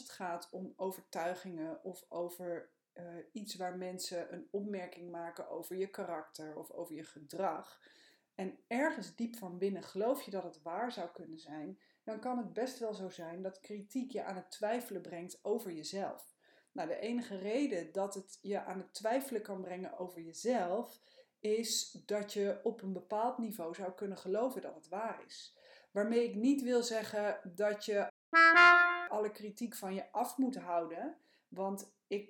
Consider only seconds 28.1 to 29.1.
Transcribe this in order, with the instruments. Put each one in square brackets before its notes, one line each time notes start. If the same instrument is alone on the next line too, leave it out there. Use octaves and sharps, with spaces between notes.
[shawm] E4
F4